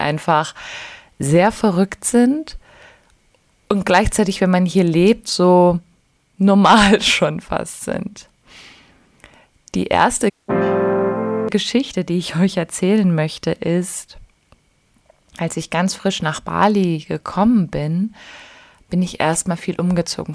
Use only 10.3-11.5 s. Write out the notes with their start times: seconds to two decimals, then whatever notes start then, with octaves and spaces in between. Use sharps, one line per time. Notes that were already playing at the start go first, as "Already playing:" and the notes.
10.49 A2 F3 G3 C4 F4
11.17 A3